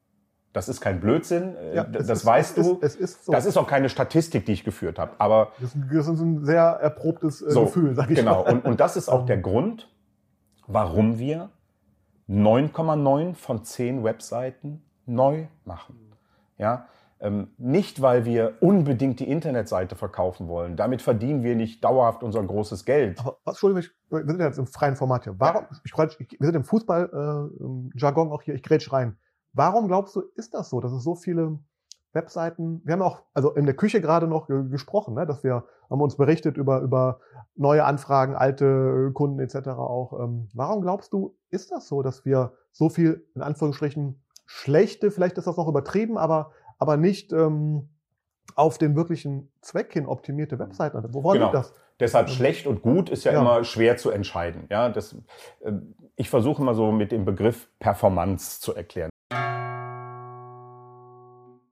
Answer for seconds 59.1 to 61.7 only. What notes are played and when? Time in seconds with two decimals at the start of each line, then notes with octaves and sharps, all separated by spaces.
59.31 B2 F5